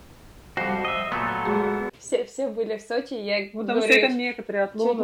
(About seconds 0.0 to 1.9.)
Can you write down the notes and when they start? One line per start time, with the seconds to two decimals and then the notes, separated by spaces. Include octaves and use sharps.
0.57 F2 G3 F#4 C5
0.85 D#5 E5
1.12 A#2 F#3 A3 B3 A4
1.45 G#3 F#4 G#4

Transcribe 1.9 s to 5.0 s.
все, все были в Сочи, я ну, Потому говорю, что это некоторые отловы.